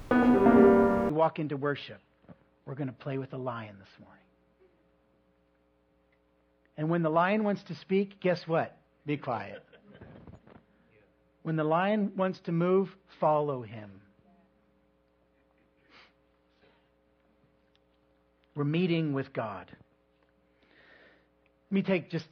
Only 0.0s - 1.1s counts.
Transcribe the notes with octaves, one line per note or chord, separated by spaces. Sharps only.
B3
B3
G3
A#3
G3